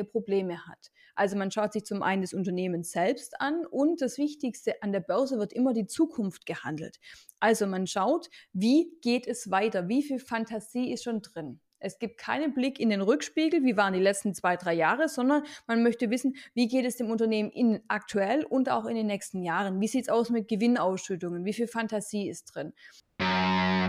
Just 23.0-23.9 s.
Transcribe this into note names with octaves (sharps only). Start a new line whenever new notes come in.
F#2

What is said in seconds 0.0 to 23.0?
Probleme hat. Also man schaut sich zum einen das Unternehmen selbst an und das Wichtigste an der Börse wird immer die Zukunft gehandelt. Also man schaut, wie geht es weiter? Wie viel Fantasie ist schon drin? Es gibt keinen Blick in den Rückspiegel, wie waren die letzten zwei, drei Jahre, sondern man möchte wissen, wie geht es dem Unternehmen in aktuell und auch in den nächsten Jahren? Wie sieht's aus mit Gewinnausschüttungen? Wie viel Fantasie ist drin?